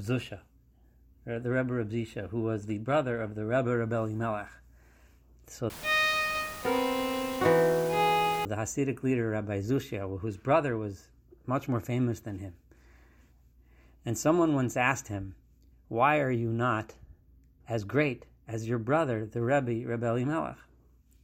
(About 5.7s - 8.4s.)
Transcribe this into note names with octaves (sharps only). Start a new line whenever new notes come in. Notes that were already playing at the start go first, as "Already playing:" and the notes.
D#5
B3 C4 A#4
E3 D#4 F#4
G#4